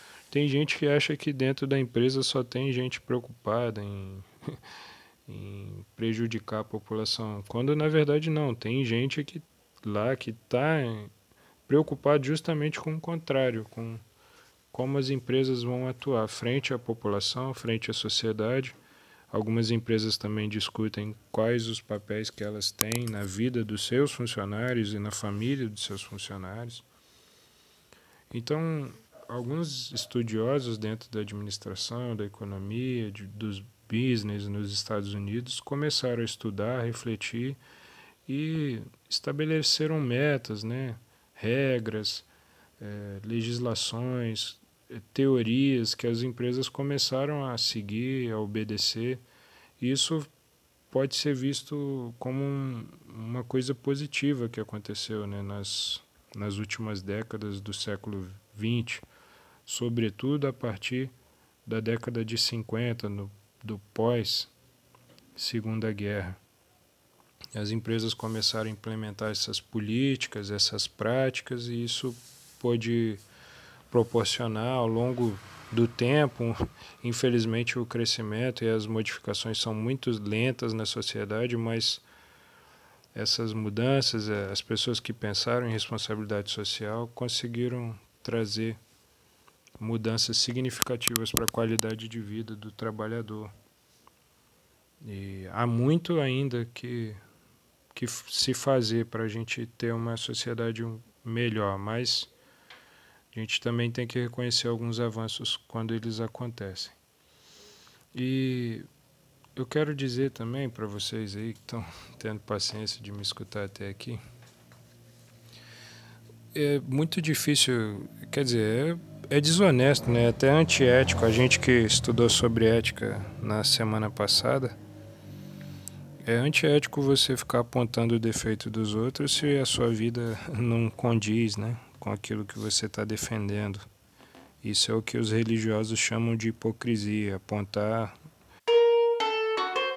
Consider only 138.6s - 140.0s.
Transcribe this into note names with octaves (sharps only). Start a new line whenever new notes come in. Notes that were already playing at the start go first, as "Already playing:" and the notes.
A#4
A4
F#4
C5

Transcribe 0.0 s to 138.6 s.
Tem gente que acha que dentro da empresa só tem gente preocupada em, em prejudicar a população, quando na verdade não, tem gente que lá que está preocupado justamente com o contrário, com como as empresas vão atuar frente à população, frente à sociedade. Algumas empresas também discutem quais os papéis que elas têm na vida dos seus funcionários e na família dos seus funcionários. Então, alguns estudiosos dentro da administração, da economia, de, dos business nos Estados Unidos começaram a estudar, refletir e estabeleceram metas, né, regras, é, legislações teorias que as empresas começaram a seguir, a obedecer. Isso pode ser visto como um, uma coisa positiva que aconteceu né, nas, nas últimas décadas do século XX, sobretudo a partir da década de 50, no, do pós-Segunda Guerra. As empresas começaram a implementar essas políticas, essas práticas, e isso pôde proporcionar ao longo do tempo. Infelizmente, o crescimento e as modificações são muito lentas na sociedade, mas essas mudanças, eh, as pessoas que pensaram em responsabilidade social conseguiram trazer mudanças significativas para a qualidade de vida do trabalhador. E há muito ainda que, que se fazer para a gente ter uma sociedade melhor, mas a gente também tem que reconhecer alguns avanços quando eles acontecem. E eu quero dizer também para vocês aí que estão tendo paciência de me escutar até aqui. É muito difícil, quer dizer, é, é desonesto, né? Até antiético. A gente que estudou sobre ética na semana passada, é antiético você ficar apontando o defeito dos outros se a sua vida não condiz, né? com aquilo que você está defendendo. Isso é o que os religiosos chamam de hipocrisia, apontar